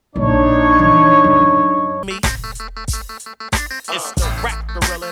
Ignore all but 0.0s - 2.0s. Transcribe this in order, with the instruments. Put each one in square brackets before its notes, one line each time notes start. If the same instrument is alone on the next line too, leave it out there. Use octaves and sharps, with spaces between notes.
[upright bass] A#1 [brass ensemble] D4 D#4 C#5
[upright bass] E3
F#2